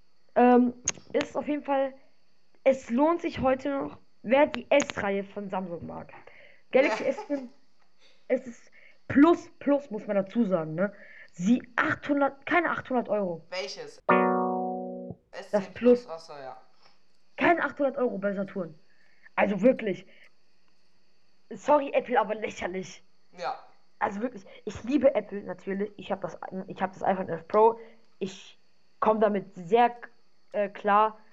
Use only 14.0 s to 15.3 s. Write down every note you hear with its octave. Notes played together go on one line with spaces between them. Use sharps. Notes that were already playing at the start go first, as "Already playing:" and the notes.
F#3 B3 F#4 A#4 D5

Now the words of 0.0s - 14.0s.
Ähm, ist auf jeden Fall, es lohnt sich heute noch, wer die S-Reihe von Samsung mag. Galaxy Ja. S5, es ist plus, plus, muss man dazu sagen, ne? Sie 800, keine 800 Euro. Welches?